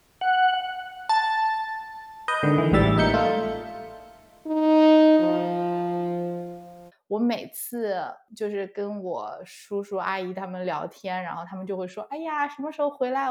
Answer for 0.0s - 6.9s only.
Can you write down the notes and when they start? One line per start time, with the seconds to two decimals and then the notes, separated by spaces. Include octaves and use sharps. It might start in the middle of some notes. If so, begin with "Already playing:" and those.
0.21 F#5
1.09 A5
2.28 B4 D#5 G6
2.43 G#2 D3 D#3
2.58 E3
2.72 A1 G#2 G3 E5 A6
2.97 A#2 D#4 E5 G6 C#7
3.14 A3 F4
4.47 D#4
5.20 F3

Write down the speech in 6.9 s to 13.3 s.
我每次就是跟我叔叔阿姨他们聊天，然后他们就会说：“哎呀，什么时候回来？